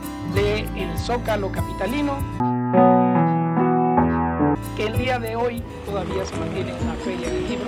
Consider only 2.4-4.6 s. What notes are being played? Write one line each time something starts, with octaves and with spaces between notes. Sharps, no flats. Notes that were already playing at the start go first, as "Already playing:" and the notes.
Already playing: B2
F#3 B3
E3
B3 F#4
E2
D3